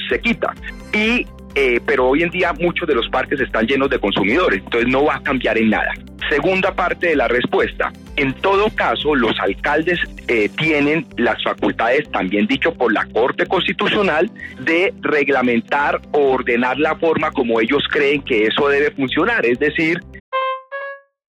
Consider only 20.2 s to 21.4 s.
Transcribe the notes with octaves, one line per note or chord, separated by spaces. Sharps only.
C5
C#5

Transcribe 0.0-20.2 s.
se quita. Y eh, pero hoy en día muchos de los parques están llenos de consumidores, entonces no va a cambiar en nada. Segunda parte de la respuesta. En todo caso, los alcaldes eh, tienen las facultades, también dicho por la Corte Constitucional, de reglamentar o ordenar la forma como ellos creen que eso debe funcionar. Es decir,